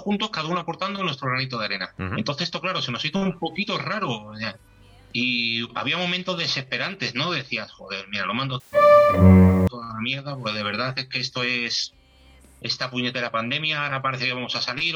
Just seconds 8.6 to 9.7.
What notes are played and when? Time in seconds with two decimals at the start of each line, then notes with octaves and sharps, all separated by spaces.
8.77 D5
9.16 F#2